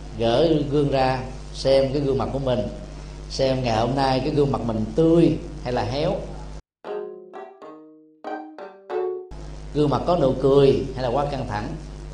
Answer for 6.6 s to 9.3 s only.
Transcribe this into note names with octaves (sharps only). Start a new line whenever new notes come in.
F3 F#3 G#3
E4 G4
D#3
D#4 G5
G3
C#3 F#4 A4